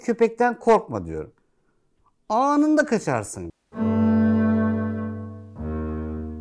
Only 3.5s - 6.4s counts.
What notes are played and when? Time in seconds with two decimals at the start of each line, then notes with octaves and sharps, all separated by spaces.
3.74 G2 A3
5.56 D#2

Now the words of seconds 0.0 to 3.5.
köpekten korkma diyorum. Anında kaçarsın